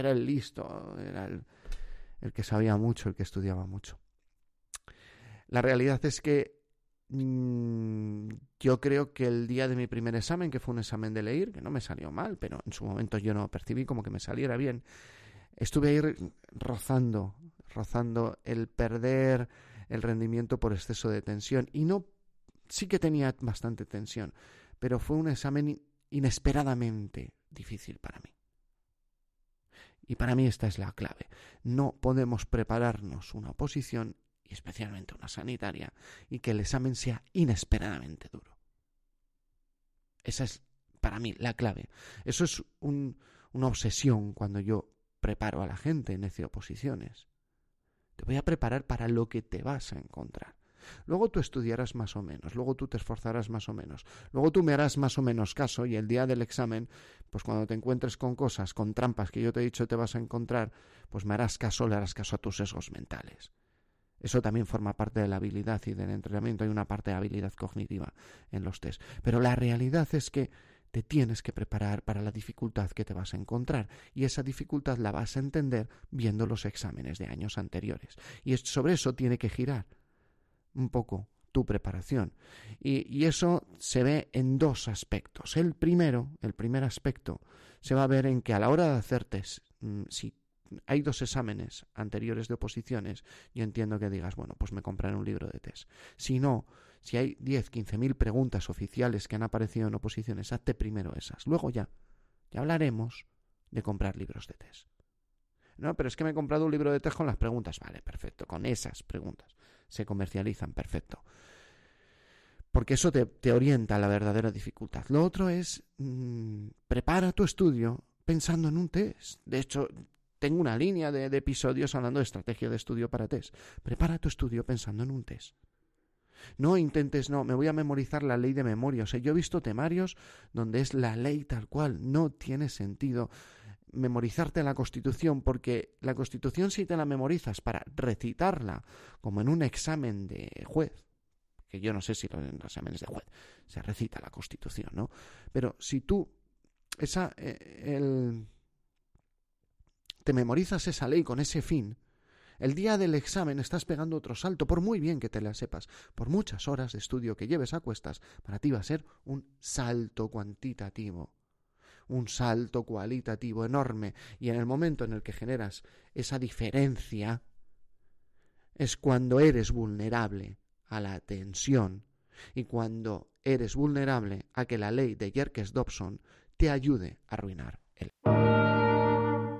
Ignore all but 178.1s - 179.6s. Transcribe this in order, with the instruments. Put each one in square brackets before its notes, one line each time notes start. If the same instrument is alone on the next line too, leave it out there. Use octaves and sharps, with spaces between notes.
[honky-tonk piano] D#2 D#5 [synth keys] A2 [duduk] D4 [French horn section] A#4